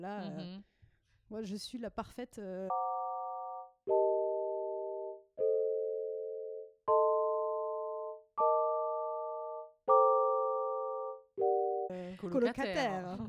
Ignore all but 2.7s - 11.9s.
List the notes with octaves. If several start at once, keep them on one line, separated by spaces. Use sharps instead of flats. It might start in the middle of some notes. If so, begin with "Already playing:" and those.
Already playing: C5 F#5 A#5 D6
G4 A#4 D#5 A5
A4 C5 D#5
A4 D#5 A5 C6
A#4 D#5 A5 D6
A4 C5 G5 A#5 D6
G4 A#4 D5 F#5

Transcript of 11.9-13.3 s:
Colocataire. colocataire.